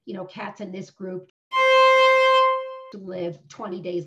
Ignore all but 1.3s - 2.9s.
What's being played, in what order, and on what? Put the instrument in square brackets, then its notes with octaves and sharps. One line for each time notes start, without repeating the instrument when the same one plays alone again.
[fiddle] C5 C6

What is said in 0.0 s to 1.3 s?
you know, cats in this group